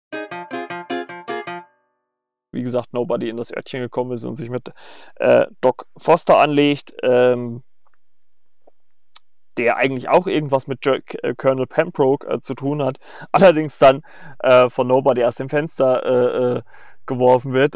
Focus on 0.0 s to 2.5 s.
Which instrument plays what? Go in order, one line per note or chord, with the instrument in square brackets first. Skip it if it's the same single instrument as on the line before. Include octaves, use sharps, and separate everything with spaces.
[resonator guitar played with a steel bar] D#4 G#4
F3
C4 F4 G#4
F3
C4 F4 G#4
F3
A#3 F4 G#4
F3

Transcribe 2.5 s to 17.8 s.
wie gesagt, Nobody in das Örtchen gekommen ist und sich mit äh, Doc Foster anlegt, ähm, der eigentlich auch irgendwas mit Jack, äh, Colonel Pembroke äh, zu tun hat, allerdings dann von Nobody aus dem Fenster geworfen wird